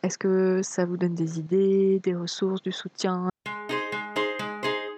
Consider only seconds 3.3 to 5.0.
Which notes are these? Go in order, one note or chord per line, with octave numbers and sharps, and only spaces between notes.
G#3
D#4 G#4 C5
G#3
D#4 G#4 C5
G#3
D#4 G#4 C5